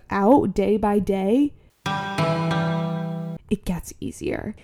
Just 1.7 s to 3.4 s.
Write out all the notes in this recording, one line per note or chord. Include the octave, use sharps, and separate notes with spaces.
G3
E3
G3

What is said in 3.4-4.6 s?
it gets easier.